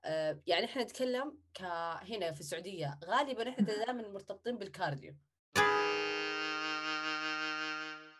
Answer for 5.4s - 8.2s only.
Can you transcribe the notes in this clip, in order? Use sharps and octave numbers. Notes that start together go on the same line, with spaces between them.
D#3 G#4 B4 D5